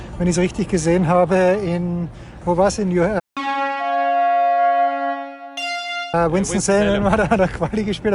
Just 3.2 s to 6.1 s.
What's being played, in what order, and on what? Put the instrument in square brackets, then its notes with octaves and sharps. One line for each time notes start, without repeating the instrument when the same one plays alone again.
[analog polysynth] C#4
[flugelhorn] F5
[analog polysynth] F5